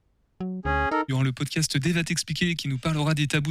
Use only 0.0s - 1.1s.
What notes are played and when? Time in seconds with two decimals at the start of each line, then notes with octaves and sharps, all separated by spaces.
0.40 F#3
0.65 D2 C#4 G#4
0.91 D#4 A4 A#4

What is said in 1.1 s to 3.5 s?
y aura le podcast Deva t'expliquer qui nous parlera des tabous